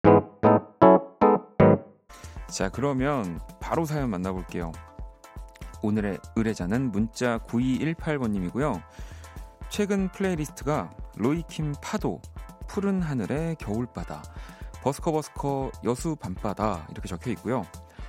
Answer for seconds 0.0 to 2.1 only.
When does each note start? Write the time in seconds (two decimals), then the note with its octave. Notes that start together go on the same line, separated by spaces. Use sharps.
0.04 G#2 E3 G#3 B3
0.43 A2 G#3 B3 D#4 A4
0.82 F#3 C#4 E4 A4
1.21 G#3 B3 D#4 A4
1.60 G#2 D#3 F#3 B3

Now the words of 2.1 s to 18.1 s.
자, 그러면 바로 사연 만나볼게요. 오늘의 의뢰자는 문자 9218번님이고요. 최근 playlist가 로이킴 파도, 푸른 하늘의 겨울바다, 버스커버스커 여수 밤바다 이렇게 적혀 있고요.